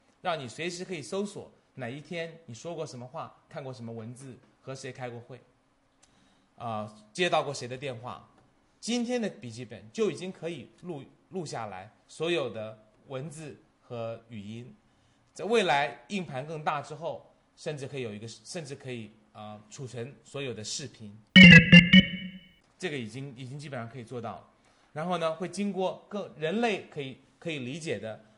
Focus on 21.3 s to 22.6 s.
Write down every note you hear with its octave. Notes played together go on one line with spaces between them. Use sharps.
F#3
F3
E3
F3
F#3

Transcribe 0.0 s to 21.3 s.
让你随时可以搜索哪一天你说过什么话，看过什么文字，和谁开过会，啊，接到过谁的电话。今天的笔记本就已经可以录录下来所有的文字和语音，在未来硬盘更大之后，甚至可以有一个，甚至可以啊储存所有的视频，